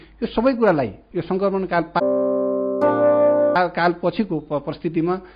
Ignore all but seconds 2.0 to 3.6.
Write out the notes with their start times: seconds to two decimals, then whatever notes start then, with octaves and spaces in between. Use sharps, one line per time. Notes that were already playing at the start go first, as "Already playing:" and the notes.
Already playing: C3 G3 C4
2.81 A#2 F3 D4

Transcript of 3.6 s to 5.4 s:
काल पछिको परिस्थितिमा